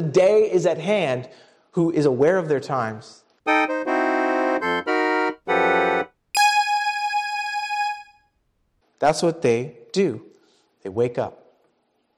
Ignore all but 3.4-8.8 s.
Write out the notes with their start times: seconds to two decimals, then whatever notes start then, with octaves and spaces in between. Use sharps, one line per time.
3.47 D#4 A4 G5 D#6
3.68 D#4 C5
3.86 C4 D#4 E4 F#4 C5
4.61 F2 A4 C6 G6
4.87 D#4 F#4 A#4 B5 F6
5.48 F#2 F3 G4 A4 B4 F#5
6.35 G#5 D#7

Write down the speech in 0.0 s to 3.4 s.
day is at hand, who is aware of their times,